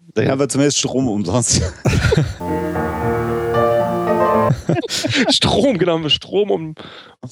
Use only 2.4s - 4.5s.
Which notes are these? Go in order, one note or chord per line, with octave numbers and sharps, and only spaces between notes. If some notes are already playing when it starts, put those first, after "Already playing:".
Already playing: F2
D#3
D#2
A#2
A#3
A#2 D5
F3
A3 D#5
C5
D5
A2